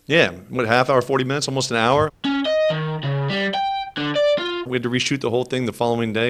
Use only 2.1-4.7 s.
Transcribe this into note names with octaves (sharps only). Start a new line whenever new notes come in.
C#4
D#5
D#3
C#3
G3
G5
D3
D5
F4